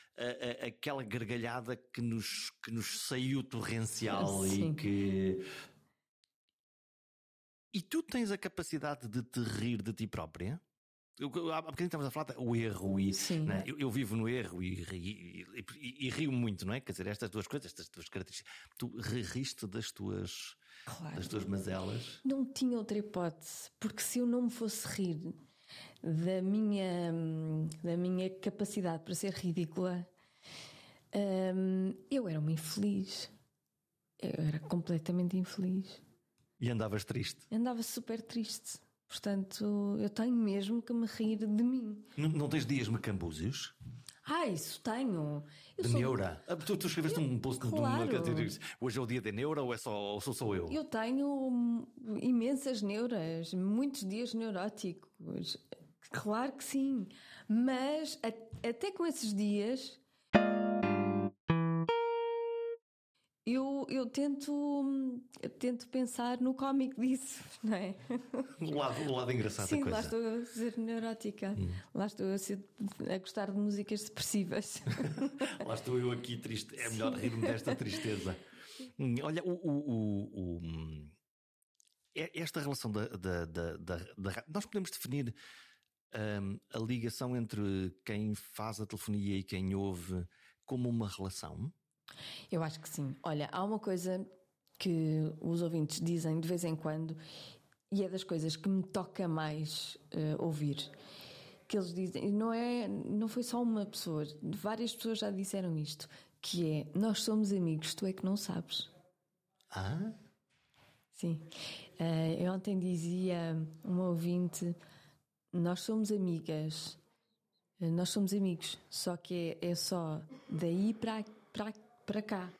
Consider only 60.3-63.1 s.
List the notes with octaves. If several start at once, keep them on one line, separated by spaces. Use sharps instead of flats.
G#3 A#3 F4 D5 D#5 F5
G#2 G3 D4 F4
E3
A#4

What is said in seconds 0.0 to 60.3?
a- a- aquela gargalhada que nos, que nos saiu torrencial e Sim. que. E tu tens a capacidade de te rir de ti própria? Eu- Há bocadinho estamos a falar do erro e Sim. não é? eu, eu vivo no erro e, e- e- e rio muito, não é? Quer dizer, estas duas coisas, estas duas características. Tu ri- riste das tuas, Claro. das tuas mazelas. Não tinha outra hipótese, porque se eu não me fosse rir da minha, da minha capacidade para ser ridícula, hum, eu era uma infeliz. Eu era completamente infeliz. E andavas triste. Andava super triste. Portanto, eu tenho mesmo que me rir de mim. Não, não tens dias macambúzios? Ah, isso tenho. Eu De sou- neura? Ah, tu, tu escreveste um post de Claro. categoria. Hoje é o dia da neura ou, é só, ou sou só eu? Eu tenho hum, imensas neuras, muitos dias neuróticos. Claro que sim. Mas até com esses dias